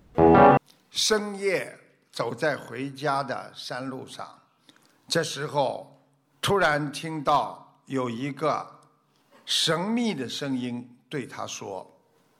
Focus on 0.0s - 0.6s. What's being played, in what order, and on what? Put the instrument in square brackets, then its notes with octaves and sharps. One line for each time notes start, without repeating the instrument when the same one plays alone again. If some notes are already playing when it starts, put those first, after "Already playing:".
[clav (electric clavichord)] E2 [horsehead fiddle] B3
[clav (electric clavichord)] C#3 G3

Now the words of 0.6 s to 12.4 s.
深夜走在回家的山路上。这时候，突然听到有一个神秘的声音对他说